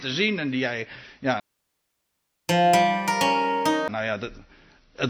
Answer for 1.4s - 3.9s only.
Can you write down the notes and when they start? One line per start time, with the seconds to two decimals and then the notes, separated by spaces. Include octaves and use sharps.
2.49 F3
2.73 G3
3.08 A#4
3.21 C#4
3.65 D#4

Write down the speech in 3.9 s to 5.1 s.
nou ja, dat, het